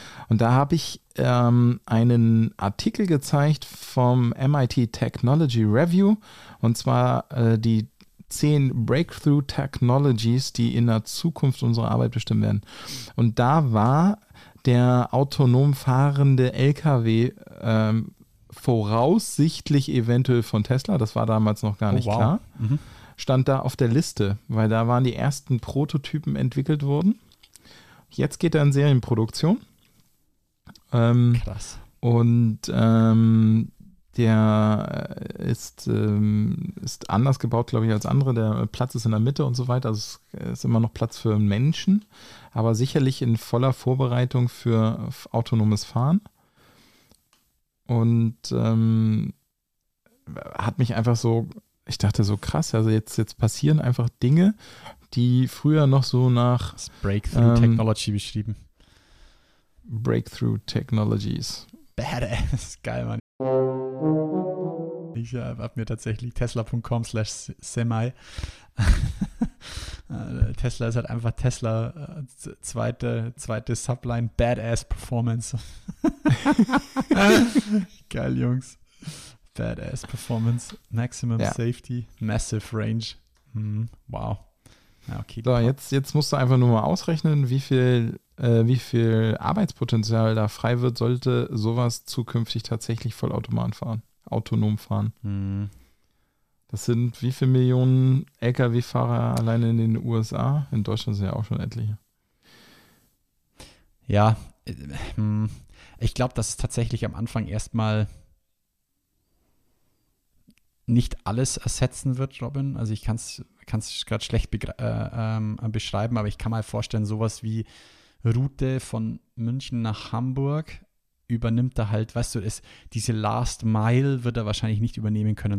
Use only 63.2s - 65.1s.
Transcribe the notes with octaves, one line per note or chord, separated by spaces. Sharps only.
C3
D#3
F#3
E3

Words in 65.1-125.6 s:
Ich äh, habe mir tatsächlich tesla.com slash semi. Äh, Tesla ist halt einfach Tesla, äh, zweite, zweite Subline, Badass Performance. Geil, Jungs. Badass Performance, Maximum Ja. Safety, Massive Range. Hm, wow. Ja, okay. So, jetzt, jetzt musst du einfach nur mal ausrechnen, wie viel, äh, wie viel Arbeitspotenzial da frei wird, sollte sowas zukünftig tatsächlich vollautomat fahren, autonom fahren. Hm. Das sind wie viele Millionen Lkw-Fahrer alleine in den USA? In Deutschland sind ja auch schon etliche. Ja, äh, hm, ich glaube, dass es tatsächlich am Anfang erstmal nicht alles ersetzen wird, Robin. Also ich kann es gerade schlecht äh, ähm, beschreiben, aber ich kann mal vorstellen, sowas wie Route von München nach Hamburg übernimmt er halt, weißt du, ist, diese Last Mile wird er wahrscheinlich nicht übernehmen können,